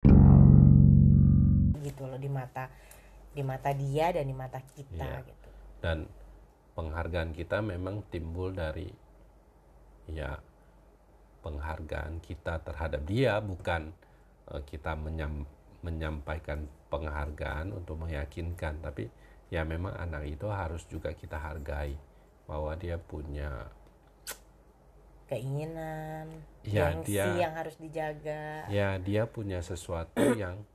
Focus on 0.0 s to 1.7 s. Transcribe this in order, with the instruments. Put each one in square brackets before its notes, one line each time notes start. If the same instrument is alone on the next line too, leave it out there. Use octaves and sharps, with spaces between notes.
[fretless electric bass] F#1 C#2